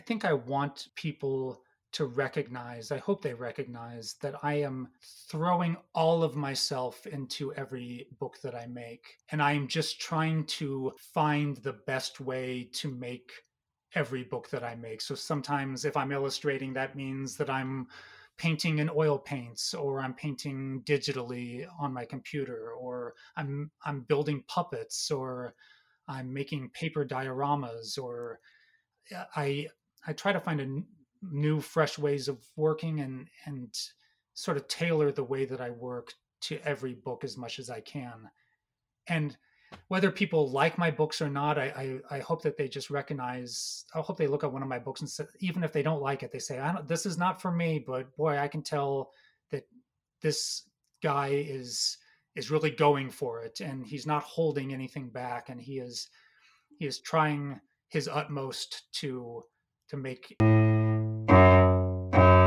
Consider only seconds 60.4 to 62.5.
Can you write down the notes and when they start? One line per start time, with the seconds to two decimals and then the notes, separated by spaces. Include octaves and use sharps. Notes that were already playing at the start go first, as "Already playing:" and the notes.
Already playing: A2
61.28 F#2
62.13 F#2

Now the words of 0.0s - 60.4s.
think I want people to recognize. I hope they recognize that I am throwing all of myself into every book that I make, and I am just trying to find the best way to make every book that I make. So sometimes, if I'm illustrating, that means that I'm painting in oil paints or I'm painting digitally on my computer or I'm I'm building puppets or I'm making paper dioramas or I I try to find a new fresh ways of working and and sort of tailor the way that I work to every book as much as I can. And whether people like my books or not, I, I, I hope that they just recognize. I hope they look at one of my books and say, even if they don't like it, they say, "I don't. This is not for me." But boy, I can tell that this guy is is really going for it, and he's not holding anything back, and he is he is trying his utmost to to make